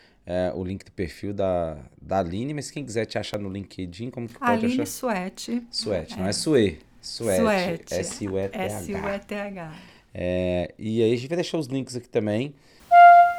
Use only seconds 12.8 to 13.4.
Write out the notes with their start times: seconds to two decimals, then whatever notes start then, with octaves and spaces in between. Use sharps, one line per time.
12.91 F5